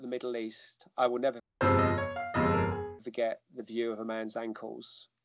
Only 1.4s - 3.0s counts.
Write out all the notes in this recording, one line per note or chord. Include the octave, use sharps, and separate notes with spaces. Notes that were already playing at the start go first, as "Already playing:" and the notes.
G1 F2 C3 F3 G#3 C5
D#5
C#5
F5
G1 F2 C3 F3 G#3 D#5
A#4
G#4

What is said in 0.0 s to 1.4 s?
the Middle East, I will never